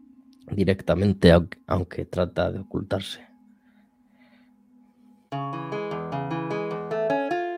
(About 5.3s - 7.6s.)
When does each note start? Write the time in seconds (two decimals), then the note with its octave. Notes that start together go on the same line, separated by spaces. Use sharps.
5.32 C#3
5.53 E3
5.72 G#3
5.91 E2
6.12 C#3
6.31 E3
6.51 G#3
6.71 E2
6.91 A3
7.10 C#4
7.31 F4